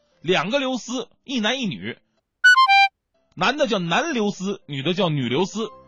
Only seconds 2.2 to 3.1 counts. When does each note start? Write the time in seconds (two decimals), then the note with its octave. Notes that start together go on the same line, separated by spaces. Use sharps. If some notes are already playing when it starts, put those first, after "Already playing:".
2.44 F#6
2.56 C6
2.68 G5